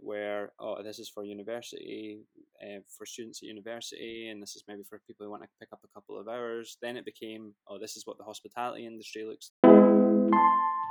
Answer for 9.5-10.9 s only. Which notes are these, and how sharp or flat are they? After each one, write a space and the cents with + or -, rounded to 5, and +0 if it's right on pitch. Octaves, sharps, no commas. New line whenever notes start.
G#3 +0 B3 +45 E4 +0
A5 +0 C6 +0